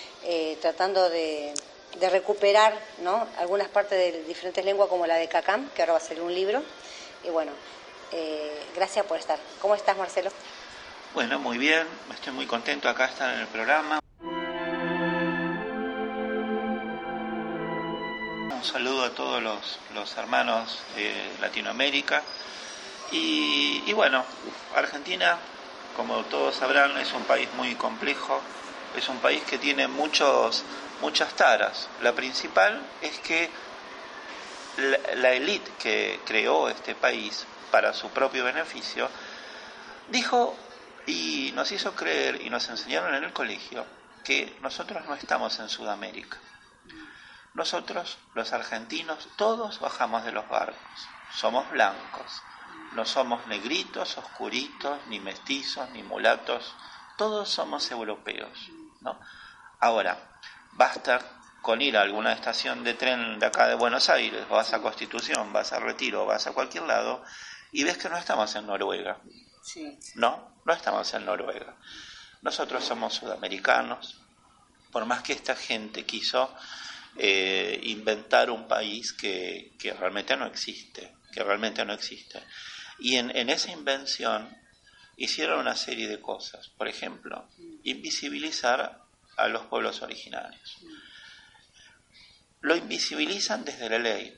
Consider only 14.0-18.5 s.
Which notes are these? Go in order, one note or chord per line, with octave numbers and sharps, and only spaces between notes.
F3 C4 E4 B5
A5
A3 C4 F4 G5
E3 A3 C4 F4
B5
E3 A3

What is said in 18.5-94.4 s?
Un saludo a todos los, los hermanos de Latinoamérica. Y, y bueno, Argentina, como todos sabrán, es un país muy complejo, es un país que tiene muchos, muchas taras. La principal es que la, élite que creó este país para su propio beneficio dijo y nos hizo creer y nos enseñaron en el colegio que nosotros no estamos en Sudamérica. Nosotros, los argentinos, todos bajamos de los barcos. Somos blancos. No somos negritos, oscuritos, ni mestizos, ni mulatos. Todos somos europeos. ¿no? Ahora, basta con ir a alguna estación de tren de acá de Buenos Aires, vas a Constitución, vas a Retiro, vas a cualquier lado, y ves que no estamos en Noruega. Sí. No, no estamos en Noruega. Nosotros somos sudamericanos, por más que esta gente quiso eh, inventar un país que, que realmente no existe, que realmente no existe. Y en, en esa invención hicieron una serie de cosas. Por ejemplo, invisibilizar a los pueblos originarios. Lo invisibilizan desde la ley.